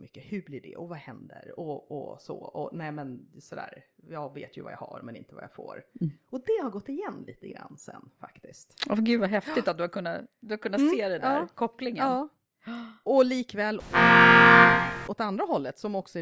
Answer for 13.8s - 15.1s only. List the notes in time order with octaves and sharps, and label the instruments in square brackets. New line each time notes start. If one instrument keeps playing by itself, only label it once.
[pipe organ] C3 F3 A#3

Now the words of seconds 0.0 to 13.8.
mycket. Hur blir det och vad händer och, och så. Och nej men sådär, jag vet ju vad jag har men inte vad jag får. Mm. Och det har gått igen lite grann sen faktiskt. Åh, gud vad häftigt att du har kunnat, du har kunnat Mm, se det där, ja. kopplingen. Ja. Och likväl